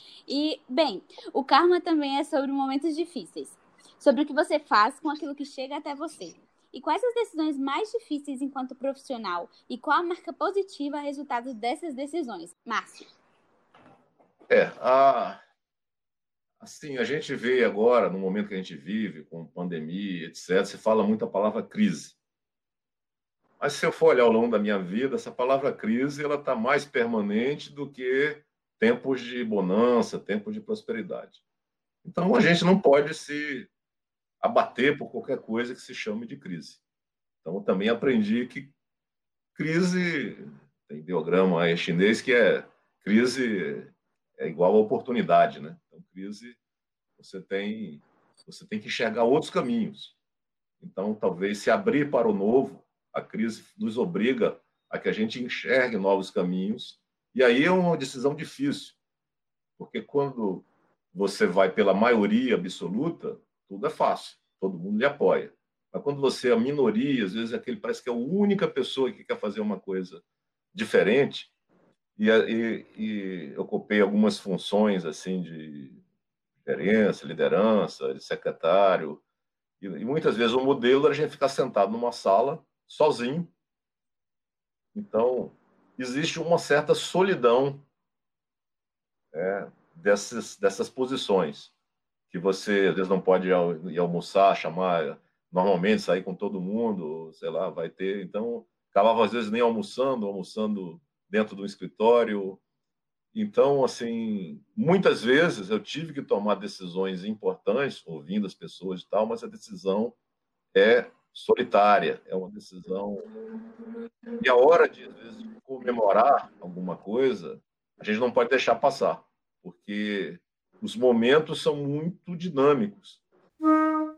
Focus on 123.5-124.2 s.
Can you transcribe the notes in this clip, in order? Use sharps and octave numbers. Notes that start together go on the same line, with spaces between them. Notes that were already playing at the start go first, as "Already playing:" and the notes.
D#4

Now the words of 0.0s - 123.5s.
E, bem, o karma também é sobre momentos difíceis, sobre o que você faz com aquilo que chega até você. E quais as decisões mais difíceis enquanto profissional? E qual a marca positiva resultado dessas decisões? Márcio. É, a, assim, a gente vê agora, no momento que a gente vive, com pandemia, etc., se fala muito a palavra crise. Mas se eu for olhar ao longo da minha vida, essa palavra crise ela está mais permanente do que tempos de bonança, tempos de prosperidade. Então a gente não pode se abater por qualquer coisa que se chame de crise. Então, também aprendi que crise, tem diagrama aí chinês que é crise é igual a oportunidade, né? Então, crise, você tem, você tem que enxergar outros caminhos. Então, talvez se abrir para o novo, a crise nos obriga a que a gente enxergue novos caminhos. E aí é uma decisão difícil, porque quando você vai pela maioria absoluta, tudo é fácil, todo mundo lhe apoia. Mas quando você é a minoria, às vezes é aquele parece que é a única pessoa que quer fazer uma coisa diferente, e, e, e ocupei algumas funções assim de gerência, liderança, de secretário, e, e muitas vezes o modelo era a gente ficar sentado numa sala sozinho. Então existe uma certa solidão é, dessas dessas posições que você às vezes não pode ir almoçar, chamar normalmente, sair com todo mundo, sei lá, vai ter. Então, acabava às vezes nem almoçando, almoçando dentro do escritório. Então, assim, muitas vezes eu tive que tomar decisões importantes, ouvindo as pessoas e tal, mas a decisão é solitária, é uma decisão. E a hora de, às vezes, comemorar alguma coisa, a gente não pode deixar passar, porque os momentos são muito dinâmicos.